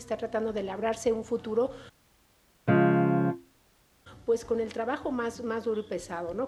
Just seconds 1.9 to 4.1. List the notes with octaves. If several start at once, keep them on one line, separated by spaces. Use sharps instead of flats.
C#3 F3 G#3